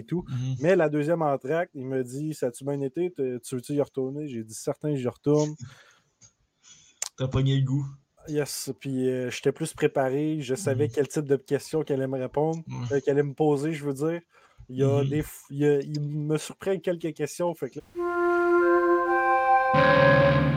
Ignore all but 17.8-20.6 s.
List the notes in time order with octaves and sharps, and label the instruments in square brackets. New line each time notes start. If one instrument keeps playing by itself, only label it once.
[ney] F4
[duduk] C5
[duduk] C5 [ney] G5
[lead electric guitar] D#2 C#3 [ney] C#5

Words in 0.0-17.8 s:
et tout. Mmh Mais la deuxième entraque, il me dit Ça a-tu bien été? Tu veux-tu y retourner? J'ai dit Certain, j'y retourne. T'as pogné le goût. Yes, puis euh, j'étais plus préparé, je savais quel type de questions qu'elle allait me répondre, euh, qu'elle allait me poser, je veux dire. Il, y a mm-hmm. des, il, me surprend quelques questions, fait que